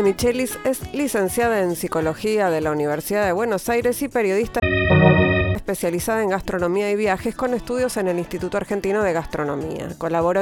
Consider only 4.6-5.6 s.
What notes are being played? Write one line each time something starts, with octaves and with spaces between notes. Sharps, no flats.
F#2 D#5
D#3 F#3
F#2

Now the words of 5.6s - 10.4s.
especializada en gastronomía y viajes con estudios en el Instituto Argentino de Gastronomía. Colaboró